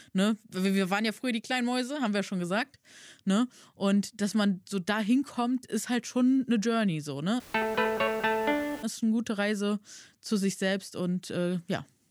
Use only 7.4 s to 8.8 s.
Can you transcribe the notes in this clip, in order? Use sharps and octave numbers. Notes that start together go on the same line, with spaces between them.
A3 A4
A3 B4
A3 C#5
A3 A5
D4